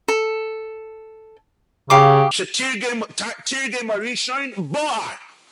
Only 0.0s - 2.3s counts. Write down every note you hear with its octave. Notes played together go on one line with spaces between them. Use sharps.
A4
C#3 G4 F5 D6